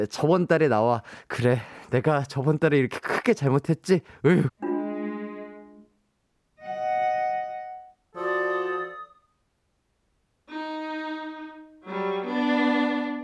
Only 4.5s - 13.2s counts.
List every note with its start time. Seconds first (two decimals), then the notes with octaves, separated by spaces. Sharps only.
4.62 G#3 D4 F4
6.61 D#5 F#5
8.16 F3 F#4 A4 D5 D#6
10.49 D#4
11.84 F#3 G3
12.25 B3 D4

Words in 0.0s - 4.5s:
저번 달에 나와 그래 내가 저번 달에 이렇게 크게 잘못했지. 으